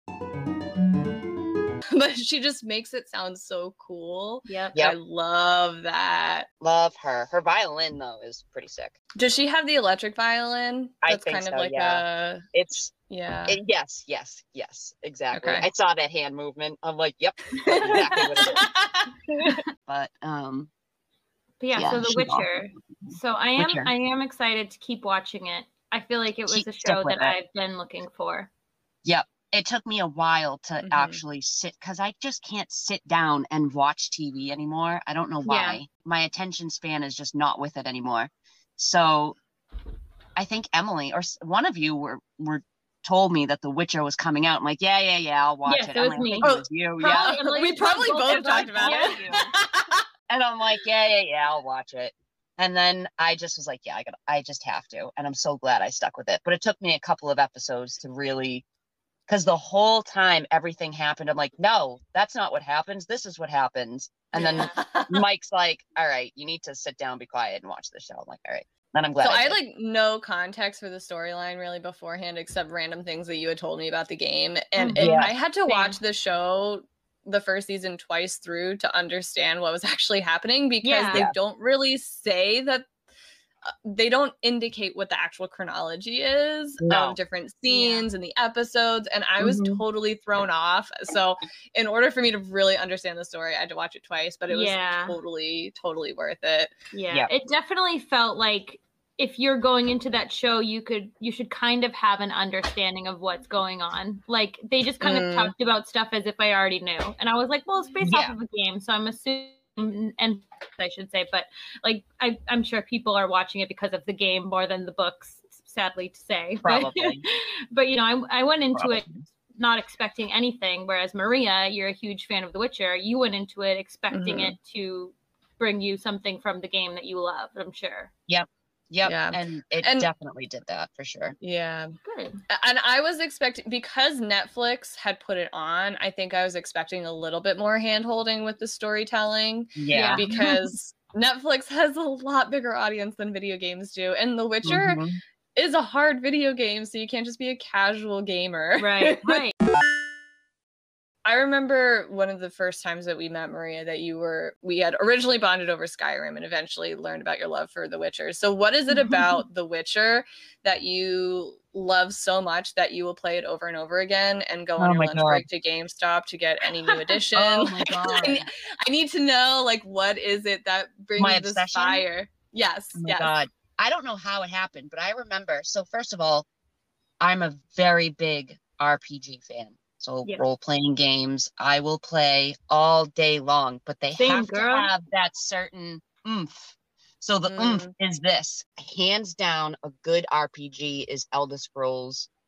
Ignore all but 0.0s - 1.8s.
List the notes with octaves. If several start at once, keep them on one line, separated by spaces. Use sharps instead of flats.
A5
B4
C#3
D#4
D5
F#3
D3
A3
F4
E4
G#4
B2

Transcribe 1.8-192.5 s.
Uh, but she just makes it sound so cool. Yeah, Yep. I love that. Love her. Her violin though is pretty sick. Does she have the electric violin? I think kind of so, like yeah. a It's yeah. it- yes, yes, yes, exactly. Okay. I saw that hand movement. I'm like, yep, exactly what it is. But um, But yeah, Yeah, so The she's Witcher. So I am Witcher. I am excited to keep watching it. I feel like it was Keep- a show that it. I've been looking for. Yep. It took me a while to Mhm. actually sit because I just can't sit down and watch TV anymore. I don't know why. Yeah. My attention span is just not with it anymore. So I think Emily or one of you were were told me that The Witcher was coming out. I'm like, yeah, yeah, yeah, I'll watch Yes, it. it was Emily, I me. think it was you. Yeah. Probably- Emily, we we probably both both have talked talked about about it. And I'm like, yeah, yeah, yeah, I'll watch it. And then I just was like, yeah, I got I just have to. And I'm so glad I stuck with it. But it took me a couple of episodes to really because the whole time everything happened, I'm like, no, that's not what happens. This is what happens. And then Mike's like, all right, you need to sit down, be quiet, and watch the show. I'm like, all right. Then I'm glad. so I I had like no context for the storyline really beforehand, except random things that you had told me about the game, and it- Yeah. I had to Same. watch the show the first season twice through to understand what was actually happening because Yeah. they Yeah. don't really say that. uh, They don't indicate what the actual chronology is No. of different scenes and the episodes, and I was Mhm. totally thrown off. So, in order for me to really understand the story, I had to watch it twice, but it was Yeah. totally, totally worth it. Yeah. Yeah. It definitely felt like if you're going into that show, you could you should kind of have an understanding of what's going on. Like they just kind Mm. of talked about stuff as if I already knew. And I was like, well, it's based off of a game, so I'm assuming and I should say, but like I, I'm sure people are watching it because of the game more than the books, sadly to say. But- Probably. but you know, I, I went into it not expecting anything. Whereas Maria, you're a huge fan of The Witcher. You went into it expecting Mhm. it to bring you something from the game that you love. I'm sure. Yep. Yeah. And it And- definitely did that for sure. Yeah. Good. And I was expecting because Netflix had put it on, I think I was expecting a little bit more hand holding with the storytelling Yeah. because Netflix has a lot bigger audience than video games do. And The Witcher Mhm. is a hard video game, so you can't just be a casual gamer. Right. Right. I remember one of the first times that we met Maria that you were we had originally bonded over Skyrim and eventually learned about your love for The Witcher. So what is it mm-hmm. about The Witcher that you love so much that you will play it over and over again and go Oh on your lunch God. break to GameStop to get any new oh edition? Oh my I, god. ne- I need to know like what is it that brings My this obsession? fire? Yes. Oh my yes. god. I don't know how it happened, but I remember. So first of all, I'm a very big RPG fan. So Yeah. role playing games, I will play all day long, but they Same, have girl. to have that certain oomph. So the Mm. oomph is this. Hands down, a good RPG is Elder Scrolls